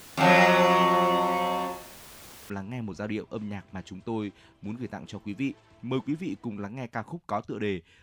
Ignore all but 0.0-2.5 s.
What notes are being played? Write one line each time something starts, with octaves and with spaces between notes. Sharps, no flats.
F2 F#3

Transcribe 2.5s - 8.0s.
lắng nghe một giai điệu âm nhạc mà chúng tôi muốn gửi tặng cho quý vị. Mời quý vị cùng lắng nghe ca khúc có tựa đề